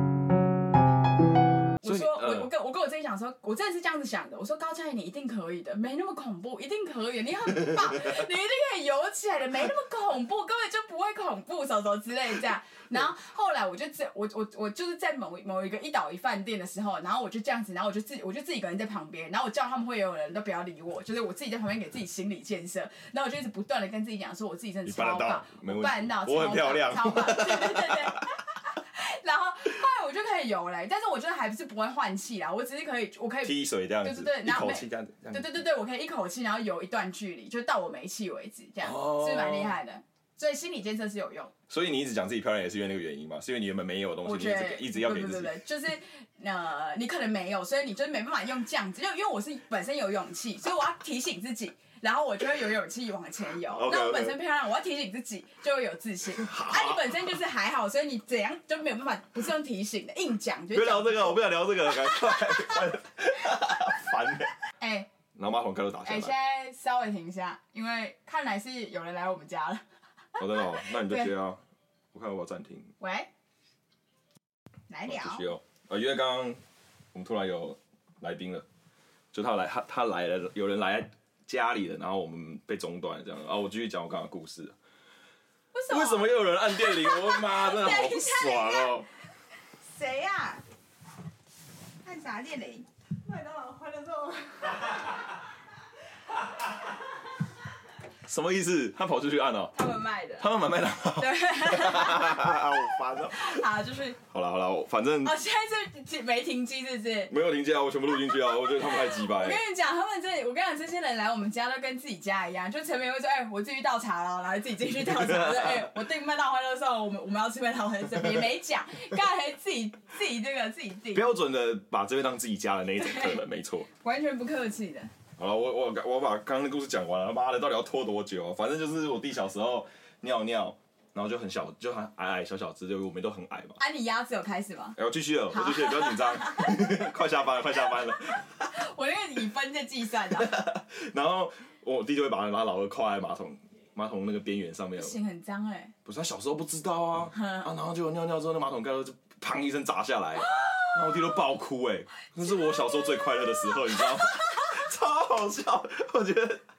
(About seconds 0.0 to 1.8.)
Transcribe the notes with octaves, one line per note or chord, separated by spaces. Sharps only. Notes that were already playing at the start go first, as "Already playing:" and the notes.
Already playing: C#3 F#3
F#3
C3 G#5
G#5
E3
F#5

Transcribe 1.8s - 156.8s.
我说我我跟我跟我自己讲说，我真的是这样子想的。我说高嘉怡，你一定可以的，没那么恐怖，一定可以，你很棒， 你一定可以游起来的，没那么恐怖，根本就不会恐怖，什么什么之类的这样。然后后来我就这我我我就是在某某一个一岛一饭店的时候，然后我就这样子，然后我就自己我就自己一个人在旁边，然后我叫他们会游泳的人都不要理我，就是我自己在旁边给自己心理建设，然后我就一直不断的跟自己讲说，我自己真的超棒，我办到，我很漂亮，超棒，对对对对。然后后来我就可以游了，但是我觉得还不是不会换气啦，我只是可以，我可以踢水这样子，对对对，然后一口气这样子，对对对对，我可以一口气然后游一段距离，就到我没气为止，这样、哦、是蛮厉害的。所以心理建设是有用。所以你一直讲自己漂亮，也是因为那个原因吗？是因为你原本没有的东西，你一直一直要给自己。对对对，就是呃，你可能没有，所以你就没办法用这样子。就因为我是本身有勇气，所以我要提醒自己，然后我就会有勇气往前游。Okay, okay. 那我本身漂亮，我要提醒自己，就会有自信。好啊，你本身就是还好，所以你怎样就没有办法，不是用提醒的，硬讲就。不要聊这个，我不想聊这个，赶快，烦的。哎、欸，然后马桶盖都打下来。哎、欸，现在稍微停一下，因为看来是有人来我们家了。好的哦， 那你就接啊。我看我暂停。喂，来聊。继续哦。呃，因为刚刚我们突然有来宾了，就他来，他他来了，有人来家里了，然后我们被中断了，这样。然后我继续讲我刚刚的故事。为什么？为什么又有人按电铃？我的妈，真的好 不爽哦。谁呀、啊？按啥电铃？麦当劳欢乐颂。什么意思？他跑出去按了、喔。他们卖的。他们买麦当劳。对。好烦哦。好，就是。好了好了，反正。哦，现在是没停机，是不是？没有停机啊，我全部录进去啊！我觉得他们太鸡巴。我跟你讲，他们这，我跟你讲，这些人来我们家都跟自己家一样，就前面会说：“哎、欸，我自己倒茶了，然后自己进去倒茶。说 ”哎、欸，我订麦当劳的时候，我们我们要吃麦当劳也没讲，刚才自己自己这个自己订。标准的把这边当自己家的那一种客人，没错。完全不客气的。好了，我我我把刚刚的故事讲完了。妈的，到底要拖多久啊？反正就是我弟小时候尿尿，然后就很小，就很矮矮小小只，就我们都很矮嘛。啊，你鸭子有开始吗？哎、欸，我继续了，我继续了，不要紧张，快下班了，快下班了。我那个以分在计算的。然后我弟就会把把老二靠在马桶马桶那个边缘上面。心很脏哎、欸。不是他小时候不知道啊，啊，然后结果尿尿之后，那马桶盖就砰一声砸下来，然后我弟都爆哭哎、欸，那是我小时候最快乐的时候，你知道吗？超好笑，我觉得